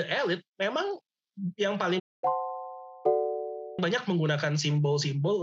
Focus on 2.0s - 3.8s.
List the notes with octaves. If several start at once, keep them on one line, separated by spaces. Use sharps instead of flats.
C5 F#5 A5 C6
F#4 A4 D5 F#5